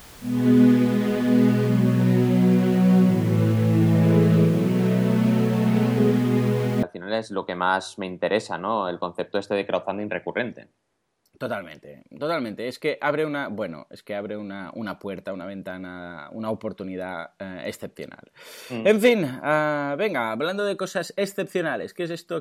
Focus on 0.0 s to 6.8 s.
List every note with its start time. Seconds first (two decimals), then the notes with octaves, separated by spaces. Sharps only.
0.19 B2 G#3 B3
1.60 B2 F#3
3.00 A2 E3
3.70 G#3
4.40 B2 F#3 A3
5.10 F#3
5.46 G#3
5.81 B2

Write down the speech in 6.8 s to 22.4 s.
al final es lo que más me interesa, ¿no? El concepto este de crowdfunding recurrente. Totalmente, totalmente. Es que abre una, bueno, es que abre una, puerta, una ventana, una oportunidad eh, excepcional. Mm. En fin, ah, venga, hablando de cosas excepcionales, ¿qué es esto